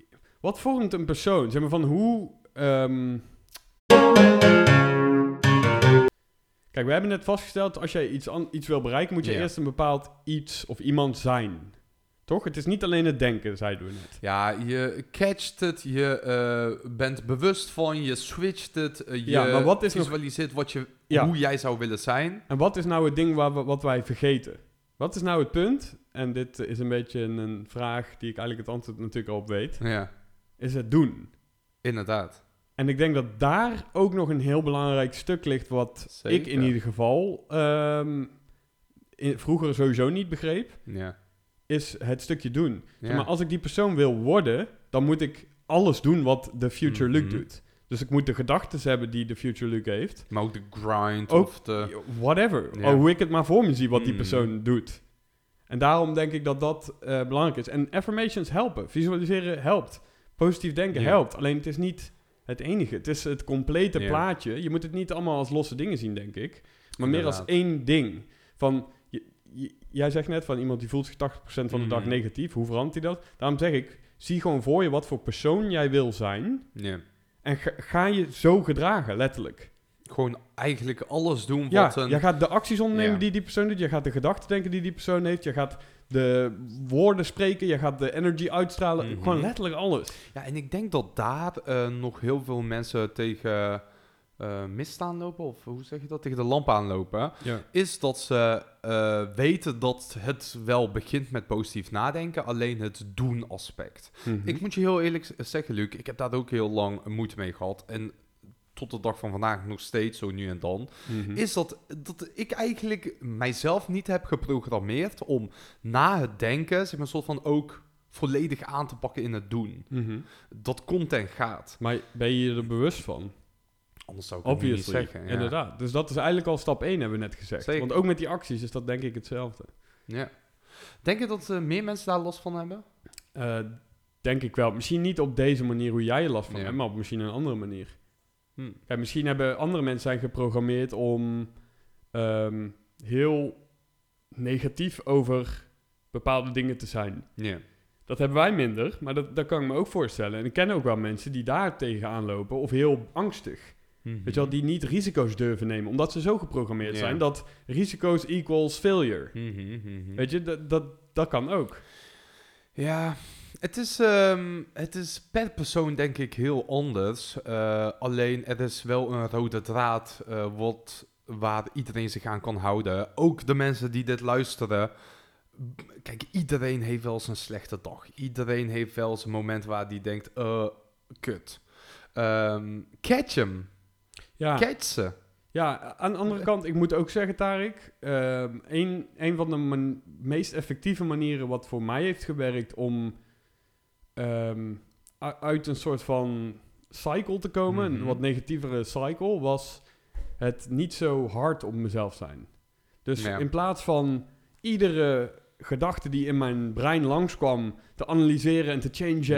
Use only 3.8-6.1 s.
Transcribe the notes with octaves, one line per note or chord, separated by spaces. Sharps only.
A#3 C#4
G#3 C4
F3 G#3
C#3
C#3
A#2
C3